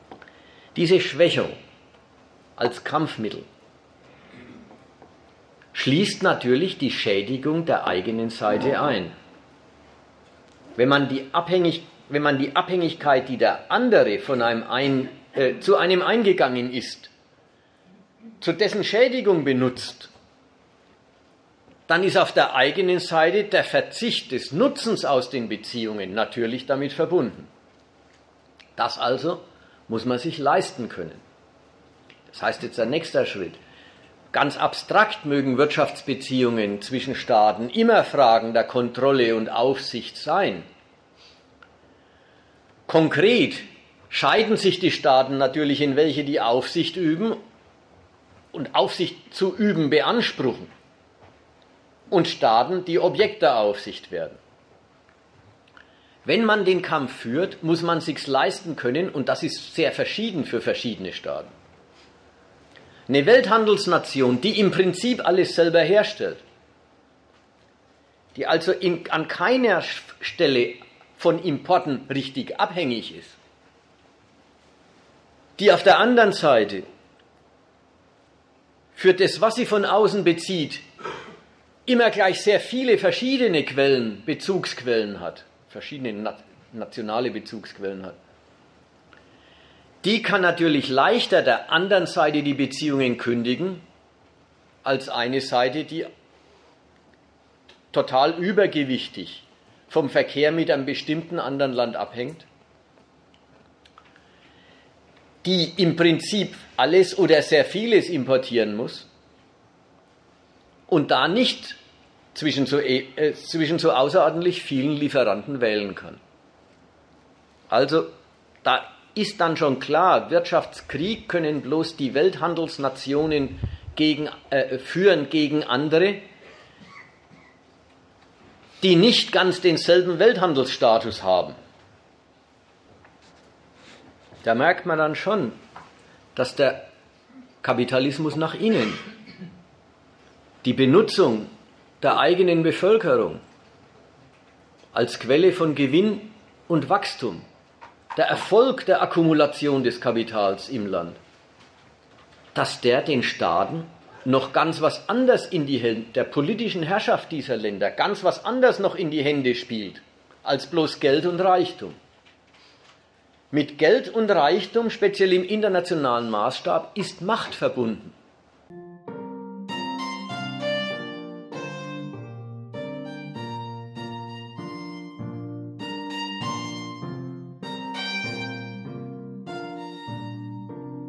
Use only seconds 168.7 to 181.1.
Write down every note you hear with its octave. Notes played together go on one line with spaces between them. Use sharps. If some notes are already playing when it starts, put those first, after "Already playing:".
Already playing: F3 F4
G3 C4 A#4
G3 C4 F4 A#5
C6
C3 G3 D4 G4 F5
D5
F3 A#3 D4 G4
D3 G3 D4 F4 A#4 C5
A#2 A#3 G4
D3 G3 C4 A#4 D5
G5
A#2 A#3 F4 A#4 A#5
A#2 A#3 F4 A#5
A#5
F3 D4 F4 A#4 C6
A#2 F3 A#3 D4
G3 D4 A#4 A#5
A#5
A#2 F3 A#3 D4 C6
C3 F3 C4 F4
G3 C4 G4 A#4 A#5
G5
A#2 G3 C4 F4 A#4
C3 G3 A#3 F4
F3 D4 F4 A#4 F5
A#5
A#2 G3 D4
C3 F3 D4 A#4